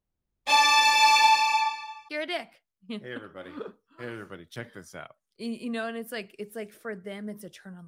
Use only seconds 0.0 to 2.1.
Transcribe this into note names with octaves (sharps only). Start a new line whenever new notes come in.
A5 D6